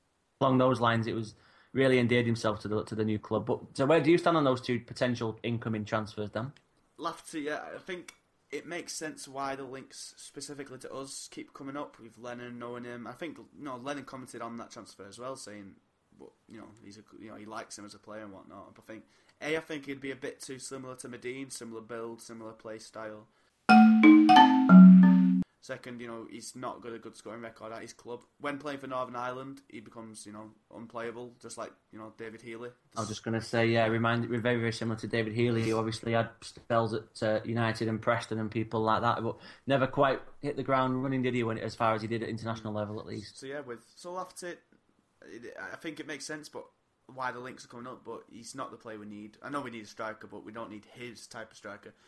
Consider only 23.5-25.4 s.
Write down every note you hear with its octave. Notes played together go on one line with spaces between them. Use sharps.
A3 F#5
D#4
F#5
C4 A5
F#3
C4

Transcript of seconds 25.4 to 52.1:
Second, you know, he's not got a good scoring record at his club. When playing for Northern Ireland, he becomes, you know, unplayable, just like, you know, David Healy. I was just going to say, yeah, remind very, very similar to David Healy, He obviously had spells at uh, United and Preston and people like that, but never quite hit the ground running, did he, when, as far as he did at international level, at least. So, yeah, with so after I think it makes sense, but why the links are coming up, but he's not the player we need. I know we need a striker, but we don't need his type of striker.